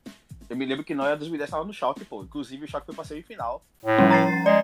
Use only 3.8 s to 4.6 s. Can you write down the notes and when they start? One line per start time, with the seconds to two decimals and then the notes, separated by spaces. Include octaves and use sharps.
3.85 A2
3.98 F3 G3 C#4
4.11 A#5 A6 C7
4.46 G#3 D5